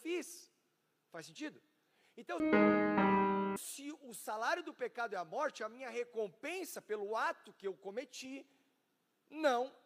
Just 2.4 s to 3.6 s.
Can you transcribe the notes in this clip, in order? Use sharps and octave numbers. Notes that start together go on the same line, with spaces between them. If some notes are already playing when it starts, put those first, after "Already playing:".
Already playing: D#4
G#3
G3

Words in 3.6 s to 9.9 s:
se o salário do pecado é a morte, a minha recompensa pelo ato que eu cometi não